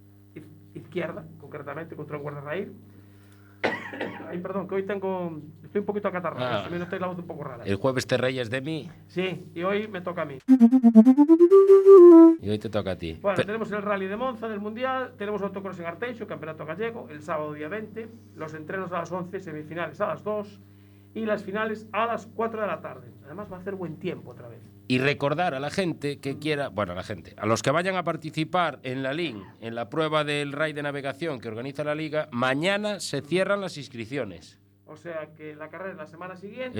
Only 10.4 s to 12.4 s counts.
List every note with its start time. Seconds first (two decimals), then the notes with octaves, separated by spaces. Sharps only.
10.49 C4
10.60 A#3
10.72 C4
10.83 A#3
10.94 A3
11.05 C4
11.17 D4
11.28 E4
11.39 F4
11.50 G4
11.68 G4
11.85 G4
11.98 F4
12.12 E4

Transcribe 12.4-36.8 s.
y hoy te toca a ti. Bueno, Pe- tenemos el Rally de Monza del Mundial, tenemos autocross en Arteixo, Campeonato Gallego, el sábado día 20, los entrenos a las 11, semifinales a las 2 y las finales a las 4 de la tarde. Además va a hacer buen tiempo otra vez. Y recordar a la gente que quiera, bueno, a la gente, a los que vayan a participar en la LIN, en la prueba del RAI de navegación que organiza la Liga, mañana se cierran las inscripciones. O sea que la carrera es la semana siguiente.